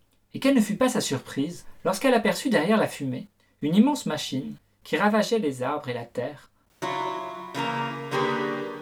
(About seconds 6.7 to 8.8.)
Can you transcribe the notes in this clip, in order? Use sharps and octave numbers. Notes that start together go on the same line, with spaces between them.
F#3 E4 F4
C#3 E3 A#3 A#5
D3 F#3 A#3 G4 G#4 B4